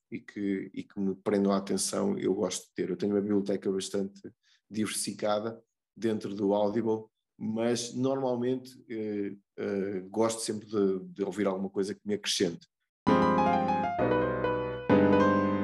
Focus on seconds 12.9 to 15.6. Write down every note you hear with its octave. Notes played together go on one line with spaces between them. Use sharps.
G2 F3 G#3 C4 B5
B5
G#5
F5
G5
G#5
F5
B1 B2 G3 B3 D#4 D#5
B4
C5
B4
G2 D3 G#3 B3 D#4 B4
B4
C5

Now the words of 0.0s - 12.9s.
e que, e que me prendam a atenção, eu gosto de ter. Eu tenho uma biblioteca bastante diversificada dentro do Audible mas normalmente eh, eh, gosto sempre de, de, ouvir alguma coisa que me acrescente.